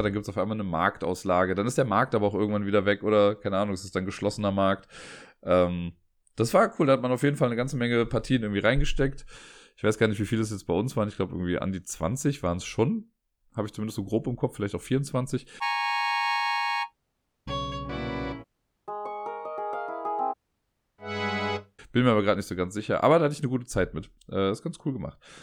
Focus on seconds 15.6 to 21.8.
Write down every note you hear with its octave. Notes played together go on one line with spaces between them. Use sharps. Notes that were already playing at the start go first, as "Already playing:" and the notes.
G#5 A#5 C#6
B1 C#3 C#5
A#1 A#3 C#4 E4 F#4 B4 D5
G#3
C#6
A#4
D#5
G#4
F5
E4
G#4
C4
G2 G#3 G#4 B4 E5 F#5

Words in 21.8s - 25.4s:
Bin mir aber gerade nicht so ganz sicher. Aber da hatte ich eine gute Zeit mit. Äh, ist ganz cool gemacht.